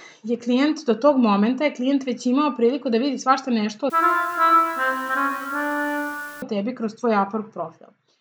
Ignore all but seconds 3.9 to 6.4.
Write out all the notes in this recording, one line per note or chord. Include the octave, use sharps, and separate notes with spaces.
E4
F4
E4
C4
C4
C#4
D4